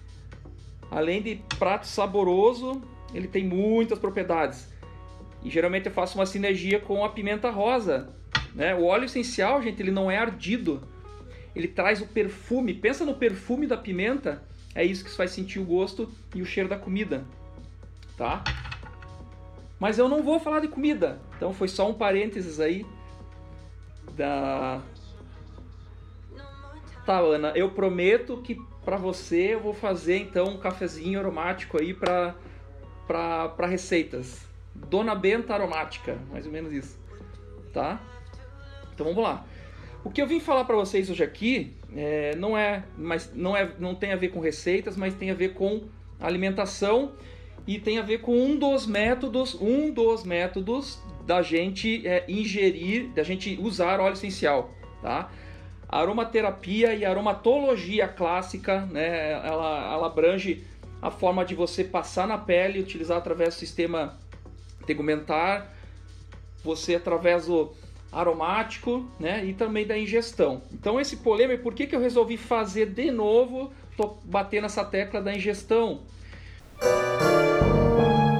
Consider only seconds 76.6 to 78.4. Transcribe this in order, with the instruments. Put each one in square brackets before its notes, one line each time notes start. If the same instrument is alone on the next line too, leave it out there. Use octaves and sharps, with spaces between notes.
[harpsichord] B2 B3 C4 [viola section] D5
[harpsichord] D#3 C#4 F4 [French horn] A4
[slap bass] G1 B2 [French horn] A#3
[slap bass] D3 A3 [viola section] G#5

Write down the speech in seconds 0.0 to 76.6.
Além de prato saboroso, ele tem muitas propriedades. E geralmente eu faço uma sinergia com a pimenta rosa, né? O óleo essencial, gente, ele não é ardido ele traz o perfume. Pensa no perfume da pimenta, é isso que faz sentir o gosto e o cheiro da comida, tá? Mas eu não vou falar de comida, então foi só um parênteses aí da. Tá, Ana, eu prometo que para você eu vou fazer então um cafezinho aromático aí para para receitas. Dona Benta aromática, mais ou menos isso, tá? Então vamos lá. O que eu vim falar para vocês hoje aqui é, não é, mas não é, não tem a ver com receitas, mas tem a ver com alimentação e tem a ver com um dos métodos, um dos métodos da gente é, ingerir, da gente usar óleo essencial, tá? Aromaterapia e aromatologia clássica, né? Ela, ela abrange a forma de você passar na pele, utilizar através do sistema tegumentar, você através do aromático, né? E também da ingestão. Então esse polêmico, por que, que eu resolvi fazer de novo, tô batendo nessa tecla da ingestão?